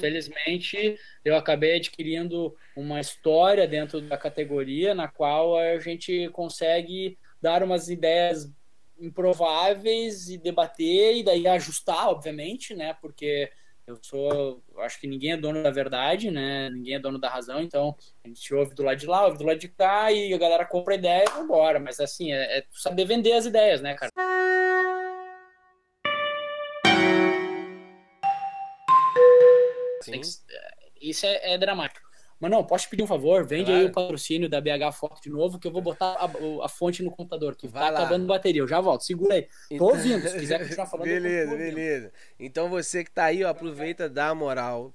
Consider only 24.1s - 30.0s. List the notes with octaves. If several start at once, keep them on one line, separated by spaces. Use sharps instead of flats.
F#4
D5
F#3 E4 F#4 F#5 G5
G5
C6
B4
B4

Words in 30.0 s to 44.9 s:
Que, isso é, é dramático. Mas não, posso te pedir um favor? Vende claro. aí o patrocínio da BH Foto de novo, que eu vou botar a, a fonte no computador, que vai tá acabando bateria. Eu já volto, segura aí. Tô então... ouvindo, se quiser continuar falando. Beleza, beleza. Então você que tá aí, ó, aproveita, dá moral.